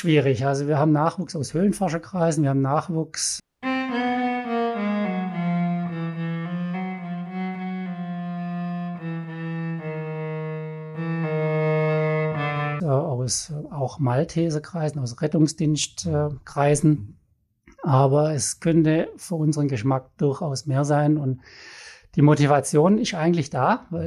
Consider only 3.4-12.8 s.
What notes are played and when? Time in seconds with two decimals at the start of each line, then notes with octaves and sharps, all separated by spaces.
3.64 C4
3.92 B3
4.48 A#3
4.77 G#3
5.05 F#3
5.32 F3
5.89 E3
6.17 E3
6.45 F3
6.74 F#3
7.02 F3
7.30 F#3
7.58 F#3
7.86 F3
8.98 E3
9.27 E3
9.83 D#3
10.96 E3
11.23 D#3
12.36 D3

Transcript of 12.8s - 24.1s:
äh, aus äh, auch Malteserkreisen, aus Rettungsdienstkreisen. Aber es könnte für unseren Geschmack durchaus mehr sein und die Motivation ist eigentlich da, weil